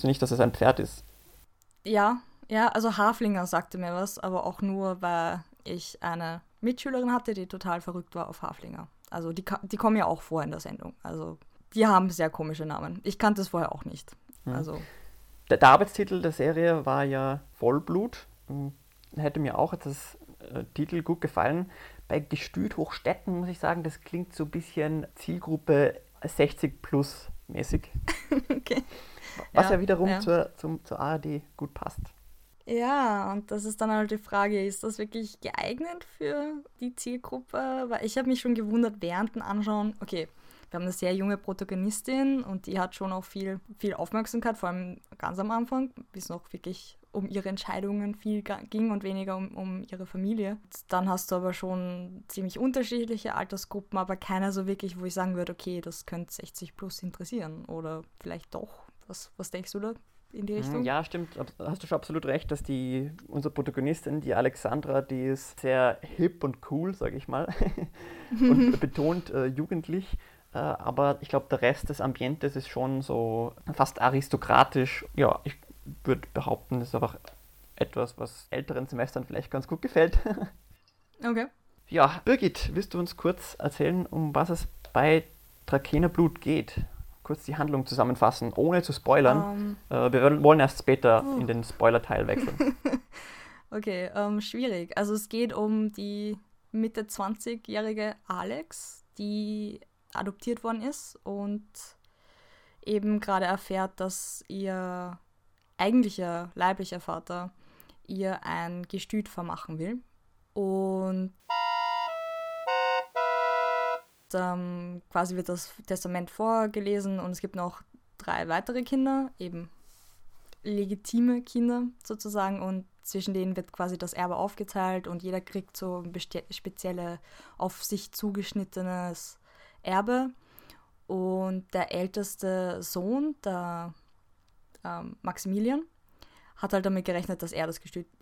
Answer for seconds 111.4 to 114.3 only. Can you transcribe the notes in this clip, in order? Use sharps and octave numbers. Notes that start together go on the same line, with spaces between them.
F5 A#5 B5
E5
C5 F#5 A#5
B4 E5 F5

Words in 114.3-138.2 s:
ähm, quasi wird das Testament vorgelesen und es gibt noch drei weitere Kinder, eben legitime Kinder sozusagen und zwischen denen wird quasi das Erbe aufgeteilt und jeder kriegt so ein spezielle, auf sich zugeschnittenes Erbe. Und der älteste Sohn, der ähm, Maximilian, hat halt damit gerechnet, dass er das Gestüt,